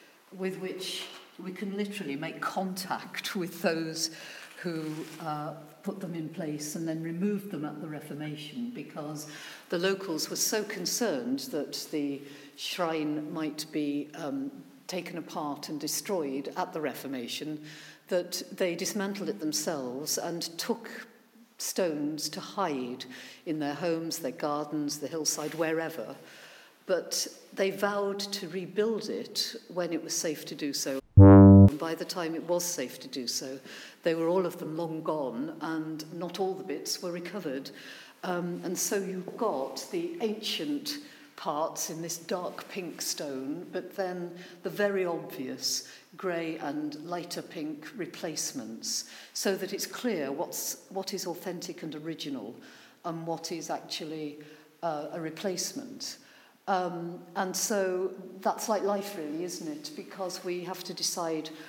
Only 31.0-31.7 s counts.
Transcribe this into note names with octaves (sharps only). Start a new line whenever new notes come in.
G2